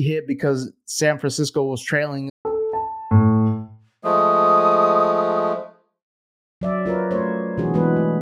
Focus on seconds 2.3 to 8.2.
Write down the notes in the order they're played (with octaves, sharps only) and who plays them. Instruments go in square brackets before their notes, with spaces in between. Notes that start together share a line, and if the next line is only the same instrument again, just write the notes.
[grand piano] A4
A5
A2
[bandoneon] F3 G#3 A3 [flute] D#6
[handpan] F#3 D5 E5
F4 A#4 B4 C#5
A3 C5 C#5
B2 E3 G3 D4 F#4 G#4
E3 G#3 B3 C4 F#4 B4
A3